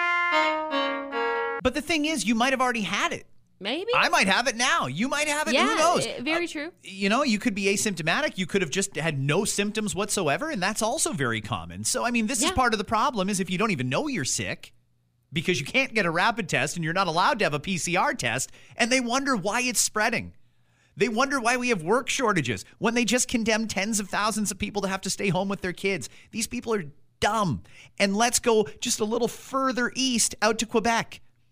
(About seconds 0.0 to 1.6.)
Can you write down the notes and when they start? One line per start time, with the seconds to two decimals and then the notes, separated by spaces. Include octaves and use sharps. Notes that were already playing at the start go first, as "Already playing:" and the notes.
Already playing: F4
0.32 D#4
0.71 A#3 C#4
1.12 A#3 C#4